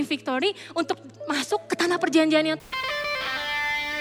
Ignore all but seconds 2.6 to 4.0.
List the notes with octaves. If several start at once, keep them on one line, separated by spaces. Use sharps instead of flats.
C5
C5
D5
D5
C5
A3
C4
D4